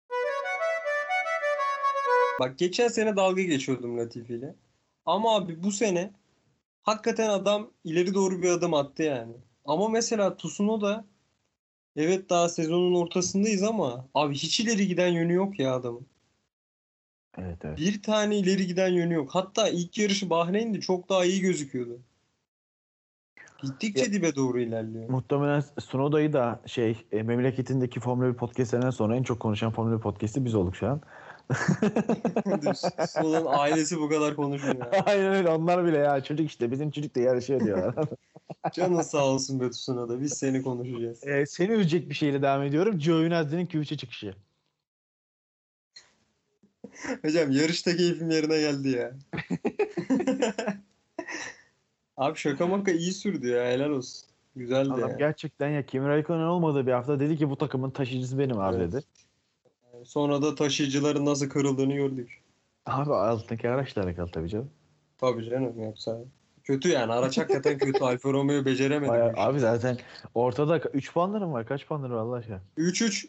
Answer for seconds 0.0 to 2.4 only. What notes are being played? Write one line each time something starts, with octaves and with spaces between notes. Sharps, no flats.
B4
D5
C#5
F#5
E5
D5
F#5
E5
D5
C#5
C#5
C#5
B4
C#5